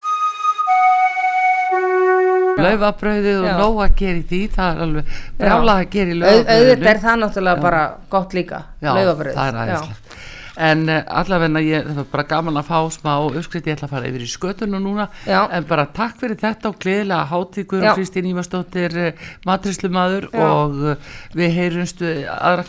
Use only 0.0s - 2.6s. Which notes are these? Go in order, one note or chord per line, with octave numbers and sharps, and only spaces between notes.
D#6
F#5
F#4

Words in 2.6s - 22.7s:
Já. laufabrauðið og nóg að gera í því. Það er alveg brjálað að gera í Au, auðvitað er það náttúrulega bara gott líka Já, laufabrauð. það er Já. En uh, allavegna ég, það var bara gaman að fá smá uppskrift, ég ætla að fara yfir í skötunum núna Já. en bara takk fyrir þetta og gleðilega hátíkur Já. Kristín Ívarsdóttir uh, matrislumadur Já. og uh, við heyrumst uh, aðra